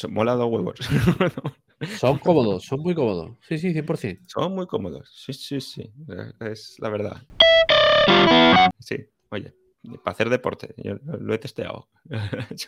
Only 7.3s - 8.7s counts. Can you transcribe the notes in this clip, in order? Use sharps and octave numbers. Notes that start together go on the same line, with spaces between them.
E5
D5 D#5
G3 F4
B3 E4
F#2 F#5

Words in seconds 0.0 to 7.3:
mola dos huevos. son cómodos, son muy cómodos. Sí, sí, 100%. Son muy cómodos. Sí, sí, sí. Es la verdad.